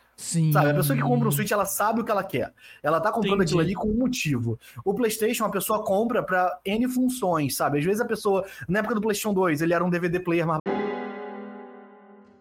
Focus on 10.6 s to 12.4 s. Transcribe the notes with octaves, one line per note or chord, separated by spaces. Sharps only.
G3 G#3 B3 C#4 G4 G#4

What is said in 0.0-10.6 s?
Sim. Sabe? A pessoa que compra um Switch, ela sabe o que ela quer. Ela tá comprando Entendi. aquilo ali com um motivo. O PlayStation, a pessoa compra pra N funções, sabe? Às vezes a pessoa, na época do PlayStation 2, ele era um DVD player mais